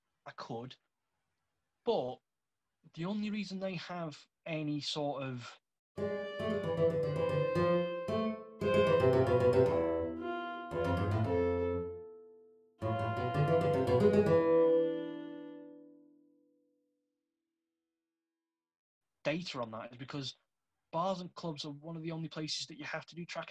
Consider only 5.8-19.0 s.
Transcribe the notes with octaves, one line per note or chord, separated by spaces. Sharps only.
G#3 D5
A3
G#3
E3
E3
D3
D3 C5
E3
D3
F3
A3
G#3 C5
G#3
E3
C3
C3 F4
B2
B2
C3
E2 E4
F4
E2 F4
F2
G#2
A2
F2 A4
A2 F4
A2
B2
D3
E3
D3
C3
B2
G#3
G#3
E3
D4